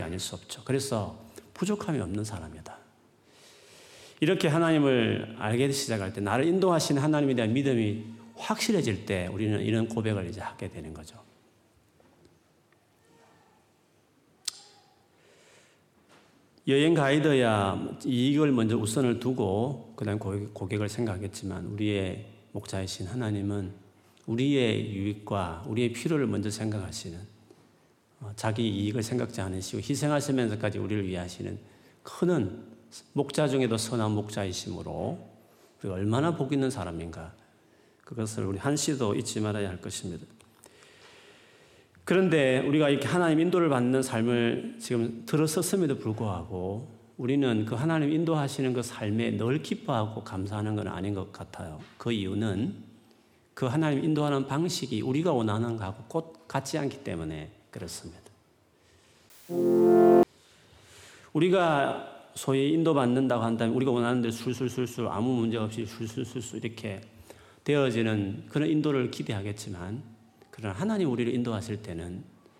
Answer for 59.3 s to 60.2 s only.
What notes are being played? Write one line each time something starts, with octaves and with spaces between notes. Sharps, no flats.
C3 F3 A3 C4 F4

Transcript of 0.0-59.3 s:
아닐 수 없죠. 그래서 부족함이 없는 사람이다. 이렇게 하나님을 알게 시작할 때, 나를 인도하시는 하나님에 대한 믿음이 확실해질 때 우리는 이런 고백을 이제 하게 되는 거죠. 여행 가이드야 이익을 먼저 우선을 두고 그다음 고객을 생각했지만 우리의 목자이신 하나님은 우리의 유익과 우리의 필요를 먼저 생각하시는 어, 자기 이익을 생각지 않으시고 희생하시면서까지 우리를 위하시는 큰 목자 중에도 선한 목자이심으로 우리가 얼마나 복 있는 사람인가 그것을 우리 한시도 잊지 말아야 할 것입니다. 그런데 우리가 이렇게 하나님 인도를 받는 삶을 지금 들어섰음에도 불구하고 우리는 그 하나님 인도하시는 그 삶에 늘 기뻐하고 감사하는 건 아닌 것 같아요. 그 이유는 그 하나님 인도하는 방식이 우리가 원하는 것하고 곧 같지 않기 때문에 그렇습니다.